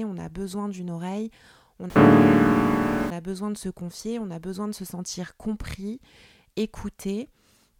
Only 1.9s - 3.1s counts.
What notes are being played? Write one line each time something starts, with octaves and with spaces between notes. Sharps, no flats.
A2 D3 F#3 G#3 A#3 D#4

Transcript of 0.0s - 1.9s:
on a besoin d'une oreille, on